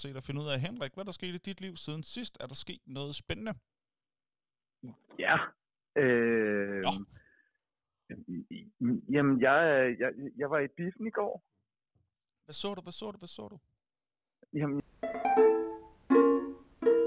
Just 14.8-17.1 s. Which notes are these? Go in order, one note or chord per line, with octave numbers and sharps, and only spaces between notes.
E5
F5
G5
E4 A4 A5
C#4 F4 A#4
E4 A#4